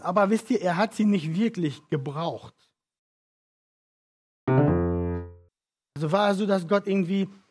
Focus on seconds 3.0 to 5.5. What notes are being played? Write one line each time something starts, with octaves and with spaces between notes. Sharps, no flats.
C3
D3
F2